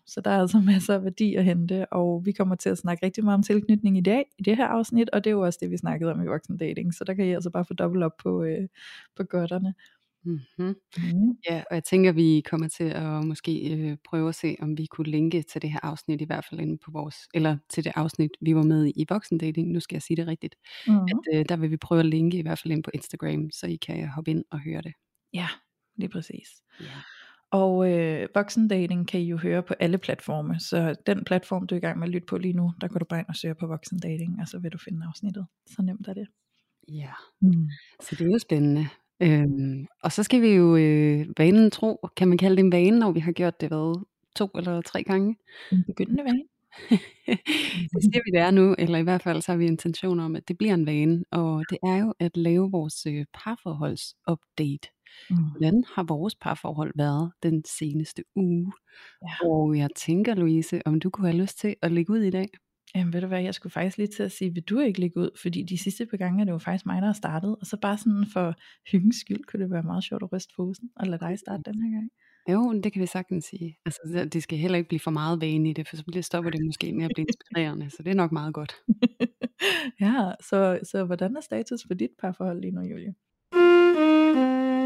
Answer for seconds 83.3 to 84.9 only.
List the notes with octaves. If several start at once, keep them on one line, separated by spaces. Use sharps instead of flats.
F4
D#4
C4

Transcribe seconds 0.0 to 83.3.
Så der er altså masser af værdi at hente, og vi kommer til at snakke rigtig meget om tilknytning i dag, i det her afsnit, og det er jo også det, vi snakkede om i voksendating, så der kan I altså bare få dobbelt op på, øh, på godterne. Mm-hmm. Mm. Ja, og jeg tænker, vi kommer til at måske øh, prøve at se, om vi kunne linke til det her afsnit, i hvert fald inde på vores, eller til det afsnit, vi var med i i voksendating, nu skal jeg sige det rigtigt, Mm. at øh, der vil vi prøve at linke i hvert fald ind på Instagram, så I kan hoppe ind og høre det. Ja, lige præcis. Ja. Og øh, voksendating kan I jo høre på alle platforme, så den platform, du er i gang med at lytte på lige nu, der går du bare ind og søger på voksendating, og så vil du finde afsnittet. Så nemt er det. Ja, Mm. så det er jo spændende. Øhm, og så skal vi jo øh, vanen tro, kan man kalde det en vane, når vi har gjort det hvad, to eller tre gange? En begyndende vane. det siger vi det er nu, eller i hvert fald så har vi intention om, at det bliver en vane, og det er jo at lave vores øh, parforholdsupdate. Mm. Hvordan har vores parforhold været den seneste uge? Ja. Og jeg tænker, Louise, om du kunne have lyst til at lægge ud i dag? Jamen ved du hvad, jeg skulle faktisk lige til at sige, vil du ikke lægge ud? Fordi de sidste par gange er det jo faktisk mig, der har startet. Og så bare sådan for hyggens skyld, kunne det være meget sjovt at ryste posen og lade dig starte den her gang. Jo, det kan vi sagtens sige. Altså, det- skal heller ikke blive for meget vane i det, for så bliver- stopper det måske med at blive inspirerende. Så det er nok meget godt. ja, så, så hvordan er status for dit parforhold lige nu, Julie?